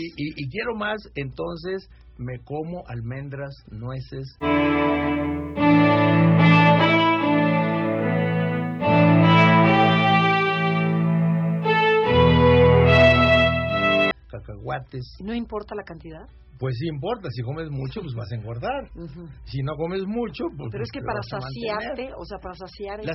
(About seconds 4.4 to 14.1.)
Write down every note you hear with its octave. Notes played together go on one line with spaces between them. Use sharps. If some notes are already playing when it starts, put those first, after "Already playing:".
Already playing: E2 D3 E4
A2 E3 D4
D4
E4
A2 E3 D4
B3
A2 E3 D4
E4
G4
A2 E3
A4
E2 B2 B4
E5
G2 D3 E5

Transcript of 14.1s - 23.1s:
cacahuates. ¿No importa la cantidad? Pues sí importa, si comes mucho, pues vas a engordar. Si no comes mucho, pues Pero es que para saciarte, o sea, para saciar Las